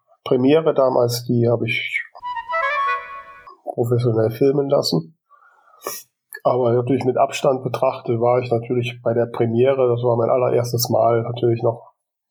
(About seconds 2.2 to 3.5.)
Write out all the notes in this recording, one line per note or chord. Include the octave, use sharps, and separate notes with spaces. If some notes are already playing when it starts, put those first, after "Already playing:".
B5
A#5
B5
E5
C#5 C6
D5
C#6
B4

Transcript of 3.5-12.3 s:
professionell filmen lassen. Aber natürlich mit Abstand betrachtet war ich natürlich bei der Premiere, das war mein allererstes Mal, natürlich noch